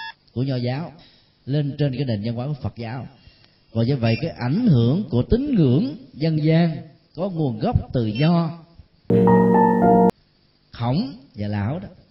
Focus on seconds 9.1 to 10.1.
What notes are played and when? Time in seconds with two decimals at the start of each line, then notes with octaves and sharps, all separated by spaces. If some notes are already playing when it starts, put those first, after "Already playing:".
Already playing: A#1 A#2 F#3 A#3
9.27 A#5
9.54 A5
9.82 A#1 A#2 F#3 A#3 F5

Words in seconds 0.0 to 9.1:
của nho giáo lên trên cái nền văn hóa của Phật giáo và do vậy cái ảnh hưởng của tín ngưỡng dân gian có nguồn gốc từ nho